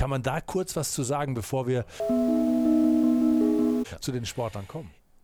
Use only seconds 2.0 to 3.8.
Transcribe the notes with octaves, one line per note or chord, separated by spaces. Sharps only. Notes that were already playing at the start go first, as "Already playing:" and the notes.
Already playing: G#4 E5
B3
D#4
B3
D#4
B3
B3
D#4
G#4
B3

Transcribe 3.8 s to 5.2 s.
zu den Sportlern kommen?